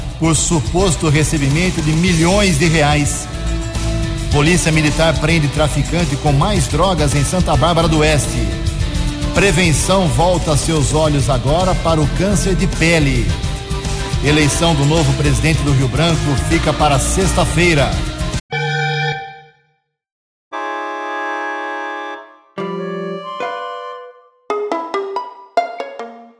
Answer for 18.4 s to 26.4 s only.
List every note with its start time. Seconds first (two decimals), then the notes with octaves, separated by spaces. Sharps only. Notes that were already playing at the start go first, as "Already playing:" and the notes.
18.52 D3 A#4 G5 G#5
20.52 D#4 F4 G#4 C#5 E5 D6
22.58 F3 G3 D5 B5
22.78 C#5
23.24 C6
23.40 B4 F5
24.50 G#4
24.72 E4
24.94 G4
25.16 B5
25.57 F5
25.80 C#5
25.99 A#3